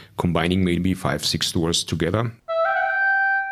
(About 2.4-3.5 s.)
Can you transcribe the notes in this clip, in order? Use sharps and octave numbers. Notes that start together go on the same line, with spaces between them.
E5
G5
F#5
G5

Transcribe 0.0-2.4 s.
combining maybe five, six stores together.